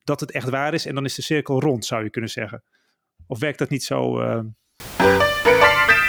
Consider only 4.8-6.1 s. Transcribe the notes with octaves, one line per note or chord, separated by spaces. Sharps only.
F#2 G4 B4
D5
A1 A#4 B4 C#7 D7
D5 A5 C6 F6 B6 C7
D#6 G6 A6 B6 D7 E7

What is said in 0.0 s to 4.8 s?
Dat het echt waar is. En dan is de cirkel rond, zou je kunnen zeggen. Of werkt dat niet zo, uh,